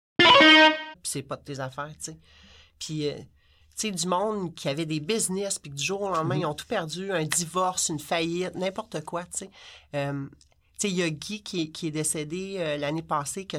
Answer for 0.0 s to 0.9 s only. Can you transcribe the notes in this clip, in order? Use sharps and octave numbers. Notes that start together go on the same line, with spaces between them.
F4
E4
B4
C#5
D#4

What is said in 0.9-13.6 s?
Puis c'est pas de tes affaires, tu sais. Puis, euh, tu sais, du monde qui avait des business, puis que du jour au lendemain, ils ont tout perdu, un divorce, une faillite, n'importe quoi, tu sais. Euh, tu sais, il y a Guy qui, est- qui est décédé euh, l'année passée, que